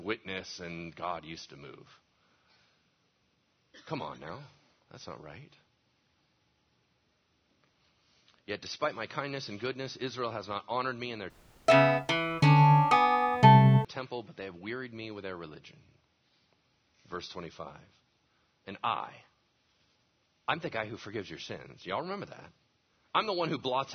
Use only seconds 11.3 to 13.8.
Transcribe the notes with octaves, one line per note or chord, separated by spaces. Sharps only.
C#3 B3 E5
E3
D3 C#4 D4
B3 G#5 D6 D#6
C3 G3 A3 A5